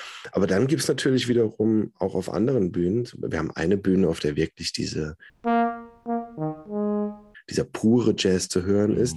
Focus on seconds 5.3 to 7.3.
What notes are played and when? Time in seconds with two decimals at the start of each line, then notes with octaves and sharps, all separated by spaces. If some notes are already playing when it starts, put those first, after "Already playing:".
5.46 A#3
6.07 A#3
6.37 D#3
6.68 G#3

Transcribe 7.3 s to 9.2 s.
dieser pure Jazz zu hören ist, mhm.